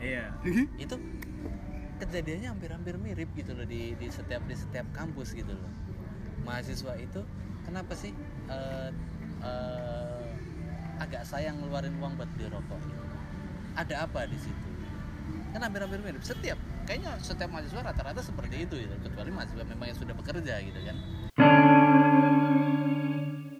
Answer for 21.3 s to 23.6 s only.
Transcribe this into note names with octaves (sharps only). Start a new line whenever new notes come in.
D3 C#4 D4